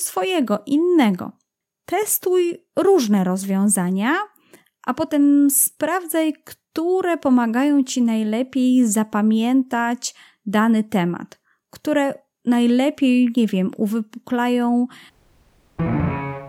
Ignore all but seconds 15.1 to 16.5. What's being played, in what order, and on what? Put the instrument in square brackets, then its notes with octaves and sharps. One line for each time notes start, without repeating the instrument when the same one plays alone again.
[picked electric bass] E3
A#2
D3
F2
C#3